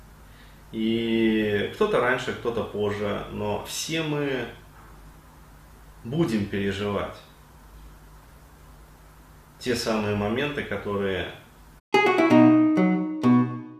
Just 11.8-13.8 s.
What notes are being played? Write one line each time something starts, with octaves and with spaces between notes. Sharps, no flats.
G#4
F#4
E4
B2 D#4
F#3
B2